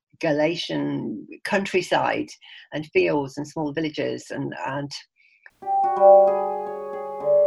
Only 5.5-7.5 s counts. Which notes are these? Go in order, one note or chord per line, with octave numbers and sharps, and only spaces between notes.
G4
F#4
G3
G#4
C#5
G#4
D3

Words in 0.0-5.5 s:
Galician countryside and fields and small villages and and